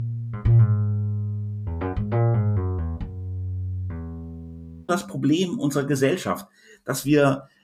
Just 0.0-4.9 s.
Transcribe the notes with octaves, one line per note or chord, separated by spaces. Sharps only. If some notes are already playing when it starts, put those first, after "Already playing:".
Already playing: A#2
G#2
A#2
G#2
E2
F#2
G#2
A#2
G#2
F#2
E2
F#2
E2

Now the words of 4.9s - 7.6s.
das Problem unserer Gesellschaft, dass wir